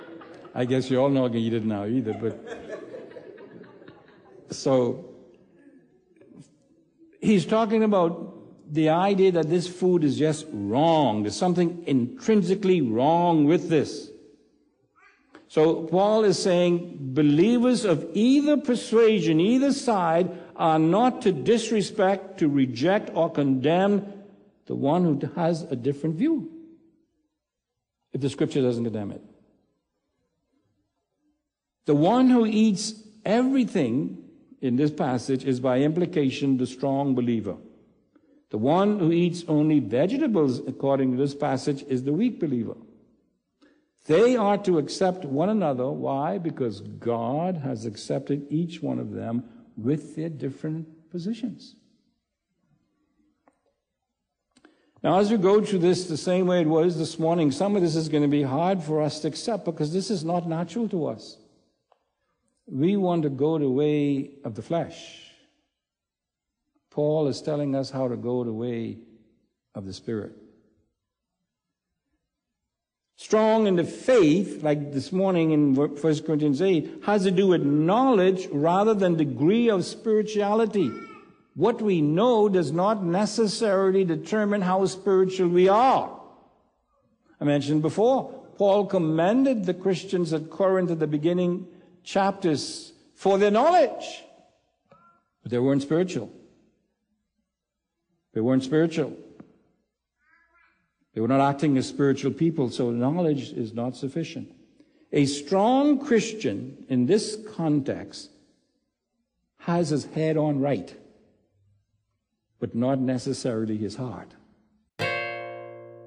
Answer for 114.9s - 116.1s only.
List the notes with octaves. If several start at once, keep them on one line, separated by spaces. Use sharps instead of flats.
A#2 C5 C#5